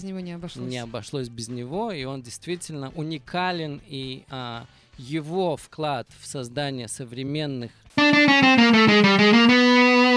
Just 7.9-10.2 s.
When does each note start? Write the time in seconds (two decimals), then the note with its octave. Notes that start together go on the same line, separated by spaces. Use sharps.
7.98 D4
8.13 D4
8.28 C#4
8.43 C4
8.58 A#3
8.73 A3
8.88 G#3
9.04 G3
9.19 G#3
9.33 A#3
9.49 B3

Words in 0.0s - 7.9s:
него не обошлось. не обошлось без него, и он действительно уникален, и а, его вклад в создание современных